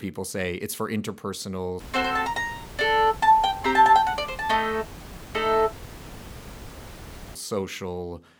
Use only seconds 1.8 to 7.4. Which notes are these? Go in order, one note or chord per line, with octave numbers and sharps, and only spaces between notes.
C4 F#4 A4 C5
C5
A5
A#5
A#5
D4 A4
A5
G5
C4 G4 A#5
A5
A5
G5
F#5
D5
C5
A5
A3 D#4 A4
A3 D#4 A4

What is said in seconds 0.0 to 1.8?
of people say it's for interpersonal,